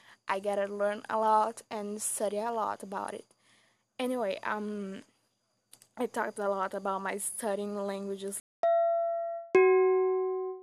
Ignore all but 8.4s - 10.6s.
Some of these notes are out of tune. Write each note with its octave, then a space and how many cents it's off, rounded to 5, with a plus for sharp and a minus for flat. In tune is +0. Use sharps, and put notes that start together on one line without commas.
E5 +40
F#4 +20